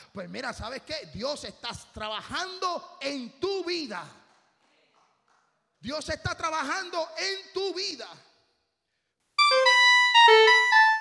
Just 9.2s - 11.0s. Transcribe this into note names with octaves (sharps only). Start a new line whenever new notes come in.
D6
C5
B5
A#5
A4
B5
A5